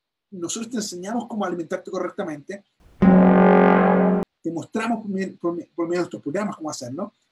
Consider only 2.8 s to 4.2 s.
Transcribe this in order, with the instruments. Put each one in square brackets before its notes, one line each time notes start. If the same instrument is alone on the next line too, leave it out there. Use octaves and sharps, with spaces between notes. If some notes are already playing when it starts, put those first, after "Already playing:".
[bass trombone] F#1 [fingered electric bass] F#3 [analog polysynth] G#3 C4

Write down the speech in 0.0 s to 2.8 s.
nosotros te enseñamos cómo alimentarte correctamente,